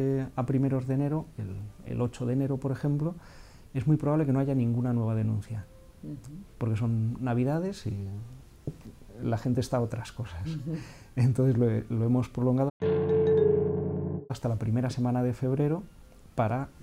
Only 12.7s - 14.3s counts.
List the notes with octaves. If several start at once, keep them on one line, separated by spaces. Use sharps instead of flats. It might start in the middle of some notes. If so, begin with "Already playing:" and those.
F#2 D3 F3 A4
A4
A4
G#4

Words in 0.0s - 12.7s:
a primeros de enero, el, el 8 de enero, por ejemplo, es muy probable que no haya ninguna nueva denuncia porque son navidades y la gente está a otras cosas. Entonces lo, hemos prolongado